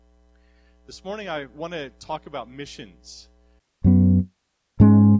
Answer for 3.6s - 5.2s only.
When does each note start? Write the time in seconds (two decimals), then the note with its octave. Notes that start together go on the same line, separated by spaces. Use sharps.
3.84 F#2 F#3 B3
4.80 G#2 G#3 C#4